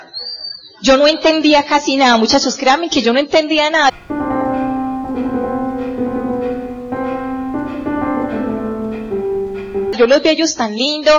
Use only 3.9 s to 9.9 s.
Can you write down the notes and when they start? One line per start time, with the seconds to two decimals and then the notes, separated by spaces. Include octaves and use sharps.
4.10 D4
4.20 C4
4.30 C4
4.41 C4
5.04 C4
5.14 B3
5.25 C4
5.34 B3
5.44 C4
5.98 B3
6.06 C4
6.16 B3
6.29 B3
6.92 C4
7.54 D4
7.86 D4
8.01 C4
8.17 B3
8.32 A3
8.49 A3
9.11 G3
9.74 G3